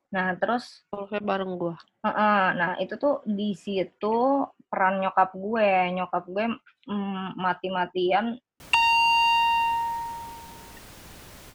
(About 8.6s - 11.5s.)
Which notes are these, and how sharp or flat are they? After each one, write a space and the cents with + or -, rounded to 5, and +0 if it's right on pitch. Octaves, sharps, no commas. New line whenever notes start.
A#5 -10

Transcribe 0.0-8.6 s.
nah terus kayak bareng gua. Heeh, nah itu tuh di situ peran nyokap gue, nyokap gue mm, mati-matian